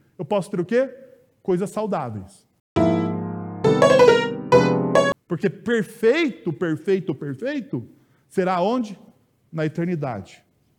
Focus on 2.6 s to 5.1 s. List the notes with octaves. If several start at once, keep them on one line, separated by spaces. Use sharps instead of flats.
G#2 F3 A#3 E4
C3 D#3 G3 B3 A4
C#5
C5
B4
A#4
C3 F3 G#3 B3 D4 B4
C#5